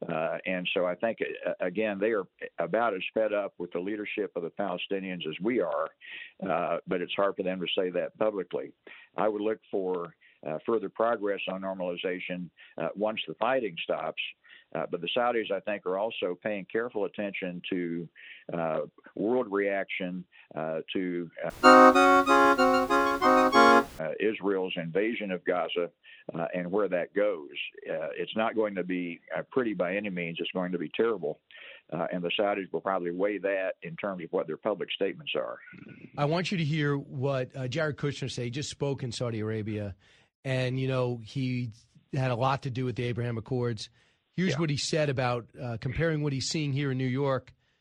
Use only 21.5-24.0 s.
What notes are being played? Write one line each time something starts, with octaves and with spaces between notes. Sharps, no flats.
C4 D#4 F#4 F6
C#4 F#4 D#6
C#4 F4 G#4 D#6
C4 F#4 F6
F6
C#4 F4 G#4 D#6
C#6
C4 D#4 F#4 C6
D#6
A#3 C#4 F4 G#4 C#6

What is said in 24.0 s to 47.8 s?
Israel's invasion of Gaza uh, and where that goes. Uh, it's not going to be uh, pretty by any means. It's going to be terrible. Uh, and the Saudis will probably weigh that in terms of what their public statements are. I want you to hear what uh, Jared Kushner said. He just spoke in Saudi Arabia, and you know he had a lot to do with the Abraham Accords. Here's yeah. what he said about uh, comparing what he's seeing here in New York